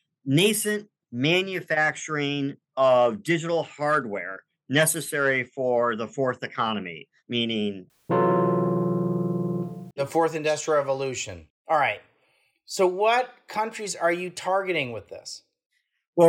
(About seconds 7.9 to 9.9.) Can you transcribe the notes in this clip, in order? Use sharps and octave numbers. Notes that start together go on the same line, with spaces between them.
C3 E3 F#3 F4 A4